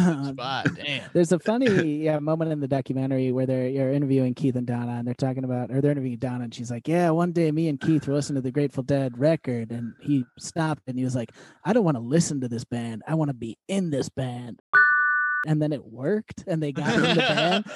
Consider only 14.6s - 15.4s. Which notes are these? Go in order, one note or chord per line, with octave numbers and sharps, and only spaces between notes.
D6 F#6 A6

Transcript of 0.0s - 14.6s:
spot. Damn. There's a funny yeah, moment in the documentary where they're you're interviewing Keith and Donna, and they're talking about, or they're interviewing Donna, and she's like, "Yeah, one day me and Keith were listening to the Grateful Dead record, and he stopped and he was like, I don't want to listen to this band, I want to be in this band,